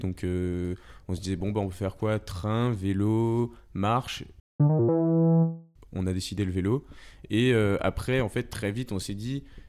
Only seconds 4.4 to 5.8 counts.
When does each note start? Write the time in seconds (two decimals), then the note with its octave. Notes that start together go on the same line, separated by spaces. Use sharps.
4.60 D3
4.69 D#3
4.79 A#2
4.88 E3